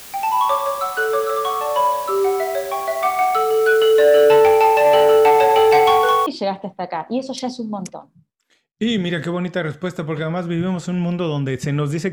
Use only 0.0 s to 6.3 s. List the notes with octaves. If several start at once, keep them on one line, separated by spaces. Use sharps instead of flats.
G5
A5
B5
C#6
C#5 D6
C#5
F#5 E6
A4 F#6
C#5 D6
C#5 E6
D6
F#5 C#6
D5 A5
C#5 B5
C#5
G4 E6
F#5
E5
C#5
G5 C#6
E5
F#5 D6
F#5
A4 E6
A4
A4 F#6
A4
D5
A4
A4 A5
G5
G5 A5
D5 A5
A4 G5
A4
F#5 A5
C#5 A5
A4 G5
F#5 A5
G5 C#6
B4
C#6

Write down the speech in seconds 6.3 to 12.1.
y llegaste hasta acá. Y eso ya es un montón. Y mira qué bonita respuesta, porque además vivimos un mundo donde se nos dice